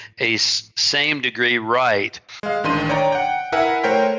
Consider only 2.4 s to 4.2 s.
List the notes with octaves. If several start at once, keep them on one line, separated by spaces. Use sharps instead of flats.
G#3 F5
A1 D#3 D4 C6 D#7
C#5 D5 G5 A#5
F#5 G5
E4 A#4 B4 E5 F#5 G#5
A3 A#4 C5 C#5 G5